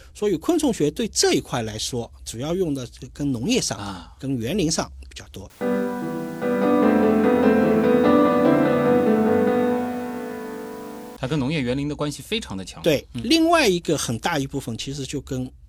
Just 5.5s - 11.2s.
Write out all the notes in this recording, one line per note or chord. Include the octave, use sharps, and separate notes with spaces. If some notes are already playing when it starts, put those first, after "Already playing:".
G3 B3
E3
G3 B3
B3 D4
F2 A3 C4
A3
F2 B3
A3 C4
E3 A3
B3
F2 B3 D4
B3 D4
D3 C4 E4
B3 D4
G2 B3
A3
G2 B3
B3